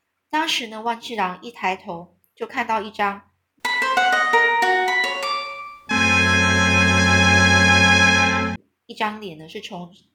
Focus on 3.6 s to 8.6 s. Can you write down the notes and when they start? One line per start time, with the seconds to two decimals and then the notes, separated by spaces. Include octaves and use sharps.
3.65 B5
3.82 C5
3.97 F#5
4.12 D#5
4.33 A#4
4.62 F#4
4.88 B5
5.04 C#5
5.23 D6
5.91 F#2 A3 C4 G#5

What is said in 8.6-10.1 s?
一张脸呢，是从